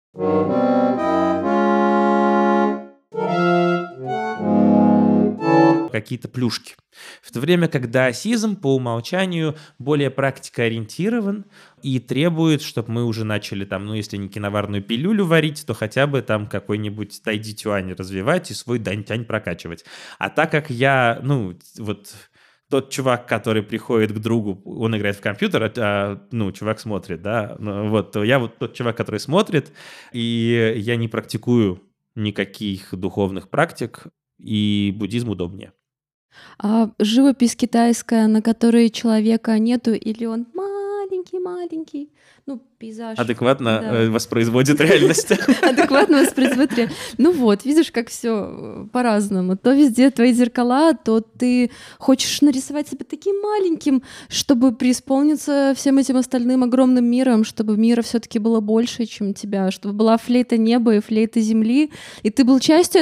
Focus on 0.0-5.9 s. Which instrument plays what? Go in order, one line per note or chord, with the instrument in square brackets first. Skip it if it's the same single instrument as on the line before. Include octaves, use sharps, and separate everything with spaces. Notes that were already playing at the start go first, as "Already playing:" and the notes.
[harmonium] G2 D#3 F#3
B2 G3 C4
F#2 E4 D#5 G5
G#3 C#4 F4
D#3 F#3 A4 A#4
F3 E5 F5
C3
A3 F#5
G#2 B2 F3 G#3
D3 E3 C#4 E4 A4 A5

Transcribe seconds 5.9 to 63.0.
какие-то плюшки. В то время как даосизм по умолчанию более практикоориентирован и требует, чтобы мы уже начали там, ну если не киноварную пилюлю варить, то хотя бы там какой-нибудь тайди тюань развивать и свой дань-тянь прокачивать. А так как я, ну вот тот чувак, который приходит к другу, он играет в компьютер, а, ну, чувак смотрит, да, ну, вот, я вот тот чувак, который смотрит, и я не практикую никаких духовных практик, и буддизм удобнее. А живопись китайская, на которой человека нету, или он маленький-маленький. Ну, пейзаж. Адекватно Да. э, воспроизводит реальность. адекватно воспроизводит ре- Ну вот, видишь, как все по-разному. То везде твои зеркала, то ты хочешь нарисовать себя таким маленьким, чтобы преисполниться всем этим остальным огромным миром, чтобы мира все-таки было больше, чем тебя, чтобы была флейта неба и флейта земли, и ты был частью